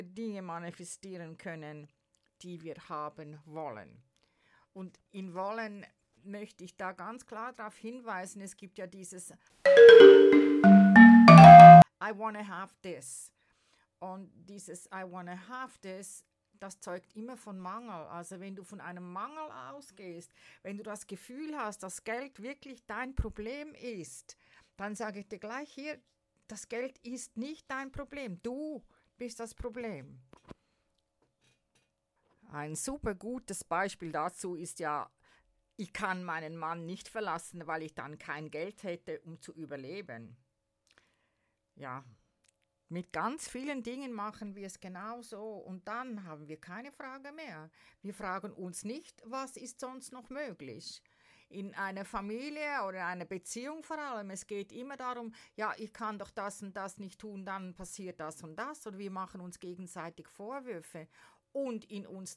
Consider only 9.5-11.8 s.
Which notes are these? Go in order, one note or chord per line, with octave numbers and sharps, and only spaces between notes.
C#5
A#4
A4
D4 G4
D4
G3
A#3
E3 E5
G5
F5
E3 F5